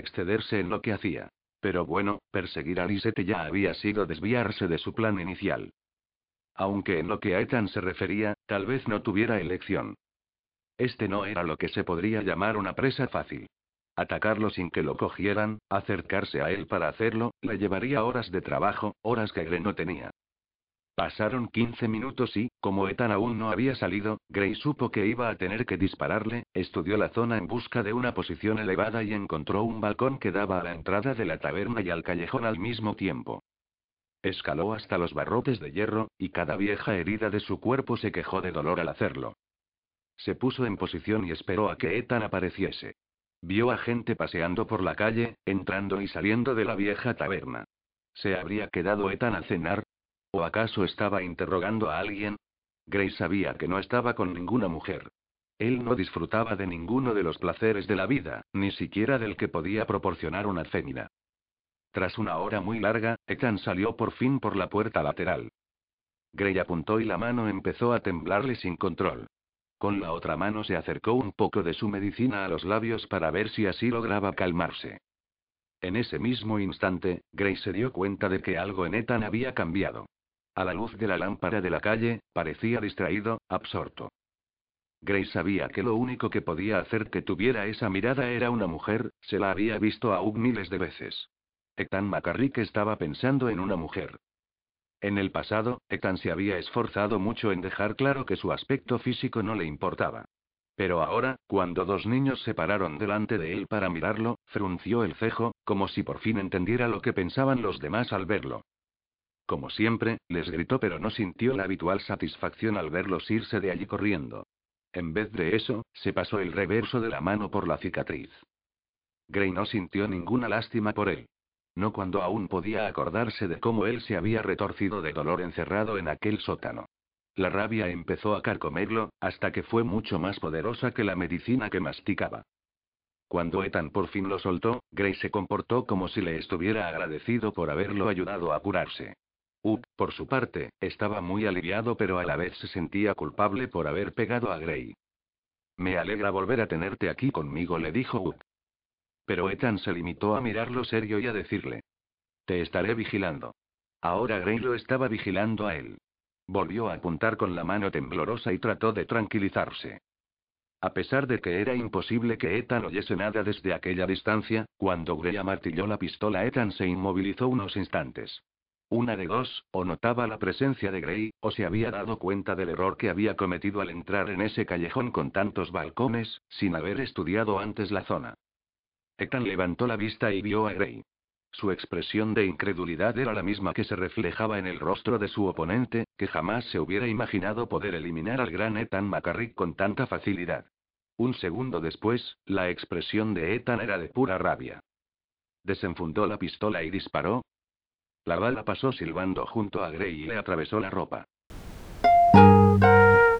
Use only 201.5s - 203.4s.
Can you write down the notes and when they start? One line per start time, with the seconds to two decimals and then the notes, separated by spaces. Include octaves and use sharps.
202.04 F5
202.34 G2 G#4 A#4 G#5 A#5
202.82 A#4 C5 F#5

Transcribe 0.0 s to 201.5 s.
excederse en lo que hacía. Pero bueno, perseguir a Lisette ya había sido desviarse de su plan inicial. Aunque en lo que a Ethan se refería, tal vez no tuviera elección. Este no era lo que se podría llamar una presa fácil. Atacarlo sin que lo cogieran, acercarse a él para hacerlo, le llevaría horas de trabajo, horas que Gray no tenía. Pasaron 15 minutos y, como Ethan aún no había salido, Gray supo que iba a tener que dispararle, estudió la zona en busca de una posición elevada y encontró un balcón que daba a la entrada de la taberna y al callejón al mismo tiempo. Escaló hasta los barrotes de hierro, y cada vieja herida de su cuerpo se quejó de dolor al hacerlo. Se puso en posición y esperó a que Ethan apareciese. Vio a gente paseando por la calle, entrando y saliendo de la vieja taberna. ¿Se habría quedado Ethan a cenar? ¿O acaso estaba interrogando a alguien? Grace sabía que no estaba con ninguna mujer. Él no disfrutaba de ninguno de los placeres de la vida, ni siquiera del que podía proporcionar una fémina. Tras una hora muy larga, Ethan salió por fin por la puerta lateral. Gray apuntó y la mano empezó a temblarle sin control. Con la otra mano se acercó un poco de su medicina a los labios para ver si así lograba calmarse. En ese mismo instante, Grace se dio cuenta de que algo en Ethan había cambiado. A la luz de la lámpara de la calle, parecía distraído, absorto. Grace sabía que lo único que podía hacer que tuviera esa mirada era una mujer, se la había visto a Hugh miles de veces. Ethan McCarrick estaba pensando en una mujer. En el pasado, Ethan se había esforzado mucho en dejar claro que su aspecto físico no le importaba. Pero ahora, cuando dos niños se pararon delante de él para mirarlo, frunció el cejo, como si por fin entendiera lo que pensaban los demás al verlo. Como siempre, les gritó pero no sintió la habitual satisfacción al verlos irse de allí corriendo. En vez de eso, se pasó el reverso de la mano por la cicatriz. Gray no sintió ninguna lástima por él. No cuando aún podía acordarse de cómo él se había retorcido de dolor encerrado en aquel sótano. La rabia empezó a carcomerlo, hasta que fue mucho más poderosa que la medicina que masticaba. Cuando Ethan por fin lo soltó, Gray se comportó como si le estuviera agradecido por haberlo ayudado a curarse. Ugg, por su parte, estaba muy aliviado pero a la vez se sentía culpable por haber pegado a Gray. Me alegra volver a tenerte aquí conmigo, le dijo Ugg. Pero Ethan se limitó a mirarlo serio y a decirle. Te estaré vigilando. Ahora Gray lo estaba vigilando a él. Volvió a apuntar con la mano temblorosa y trató de tranquilizarse. A pesar de que era imposible que Ethan oyese nada desde aquella distancia, cuando Gray amartilló la pistola, Ethan se inmovilizó unos instantes. Una de dos, o notaba la presencia de Gray, o se había dado cuenta del error que había cometido al entrar en ese callejón con tantos balcones, sin haber estudiado antes la zona. Ethan levantó la vista y vio a Gray. Su expresión de incredulidad era la misma que se reflejaba en el rostro de su oponente, que jamás se hubiera imaginado poder eliminar al gran Ethan McCarrick con tanta facilidad. Un segundo después, la expresión de Ethan era de pura rabia. Desenfundó la pistola y disparó. La bala pasó silbando junto a Gray y le atravesó la ropa.